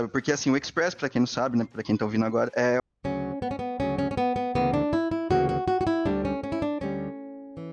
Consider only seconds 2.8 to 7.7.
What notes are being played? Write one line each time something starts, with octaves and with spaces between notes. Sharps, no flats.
D2 C#3 F#3 C#4
B3
C#4
B3
D2 C#3 F#3 C#4
C#4
C#4
B3
B3
D2 C#3 E3 A#3 B3
D4
E4
E4
D2 C#3 E3 A#3 F#4
F#4
F#4
F#4
E4
D2 D3 G3 D4
C#4
C#4
E4
D4
D2 D3 G3 C#4
E3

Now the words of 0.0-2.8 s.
Porque assim, o Express, para quem não sabe, né, para quem tá ouvindo agora, é